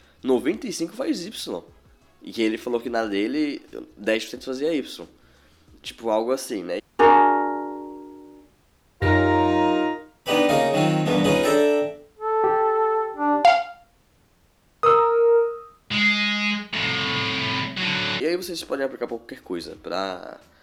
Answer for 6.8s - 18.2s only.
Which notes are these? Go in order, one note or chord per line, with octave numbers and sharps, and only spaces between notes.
D4 F#4 G#4 A#4
F#2 D#4 F4 G4 A#4 A#6
B3 D4 D#4 G4 B4 B5
C#3 A#3 D#4 F4 A#4 F5
D#3 F#3 C4 F4
E2 G2 B2 A#3 B3
C#4 D#4 F4 G#4 B4
D4 A4 E5 G5 A5 A#5
A4
G4
D4
F5
A#4 D#6 E6
G#3
C2 A2
D3 F#3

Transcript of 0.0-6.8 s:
95 faz Y. E que ele falou que na dele, 10% fazia Y. Tipo, algo assim, né?